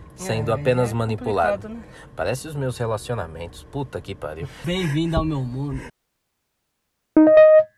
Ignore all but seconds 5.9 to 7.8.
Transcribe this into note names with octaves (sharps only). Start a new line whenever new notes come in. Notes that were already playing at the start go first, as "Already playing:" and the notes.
D#4
D#5
D#5